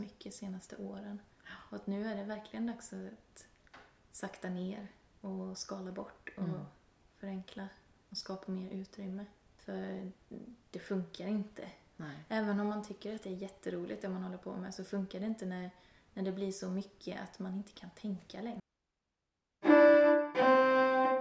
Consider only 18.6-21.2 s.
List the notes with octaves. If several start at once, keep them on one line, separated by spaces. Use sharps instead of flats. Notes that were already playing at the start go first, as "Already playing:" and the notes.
D4 E4
C4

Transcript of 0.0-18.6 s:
mycket senaste åren. Och att nu är det verkligen dags att sakta ner och skala bort och Mm. förenkla och skapa mer utrymme. För det funkar inte. Nej. Även om man tycker att det är jätteroligt det man håller på med så funkar det inte när, när det blir så mycket att man inte kan tänka längre.